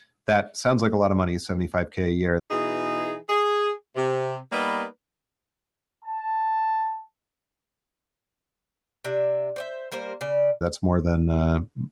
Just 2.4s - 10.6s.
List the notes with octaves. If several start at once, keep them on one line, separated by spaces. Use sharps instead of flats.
B2 E3 D#4 G#4
G#4
C3
G3 A#3 B3 D#4 B4 D5
A5
C3 D4 E5
C5 D5 E5
G3 A#3 A#4 C5
C#3 D5